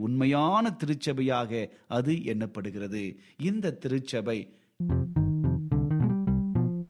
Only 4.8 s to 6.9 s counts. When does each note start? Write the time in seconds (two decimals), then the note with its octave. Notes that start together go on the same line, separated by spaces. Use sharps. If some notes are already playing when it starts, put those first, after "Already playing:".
Already playing: F3
4.90 F2 C3
5.16 G1 D#3
5.44 F2 C3
5.72 C2 D3
5.91 D#3
6.00 B2 G#3
6.09 G3
6.27 C2 G3
6.55 B2 F3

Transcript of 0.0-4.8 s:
உண்மையான திருச்சபையாக அது எண்ணப்படுகிறது. இந்த திருச்சபை